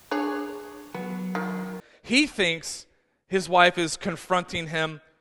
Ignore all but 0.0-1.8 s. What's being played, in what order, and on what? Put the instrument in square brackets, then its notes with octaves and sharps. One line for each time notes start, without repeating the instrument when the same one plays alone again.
[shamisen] D4 G#4 C#5
[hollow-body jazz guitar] F#3 [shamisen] B3
[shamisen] D#3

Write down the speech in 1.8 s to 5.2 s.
he thinks his wife is confronting him